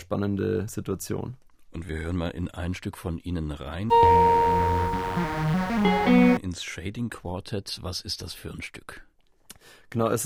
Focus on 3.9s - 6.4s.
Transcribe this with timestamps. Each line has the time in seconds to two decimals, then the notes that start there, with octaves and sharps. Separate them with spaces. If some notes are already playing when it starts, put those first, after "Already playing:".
Already playing: A#4
4.02 F2
4.93 F#2
5.17 F3
5.24 D#3
5.54 F#3
5.70 A#3
5.77 G#3
5.84 F#3 G#4
6.07 B3